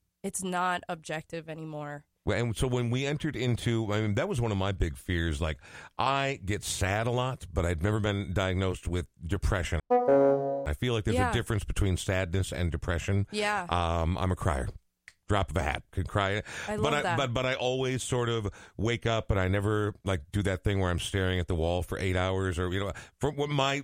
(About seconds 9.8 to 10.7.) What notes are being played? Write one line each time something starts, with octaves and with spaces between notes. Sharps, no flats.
B3
C#3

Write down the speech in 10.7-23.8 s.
I feel like there's a difference between sadness and depression. Yeah. Um, I'm a crier. drop of a hat. Could cry. I but love I, that. But but I always sort of wake up and I never like do that thing where I'm staring at the wall for eight hours or you know from what my